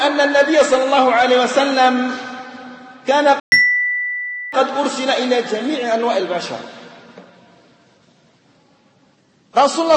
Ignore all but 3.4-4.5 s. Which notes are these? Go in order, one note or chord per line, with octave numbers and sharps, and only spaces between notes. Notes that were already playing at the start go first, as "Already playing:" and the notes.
B6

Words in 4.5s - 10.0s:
qad ursila ila jami'i anwa'il bashar. Rasulullah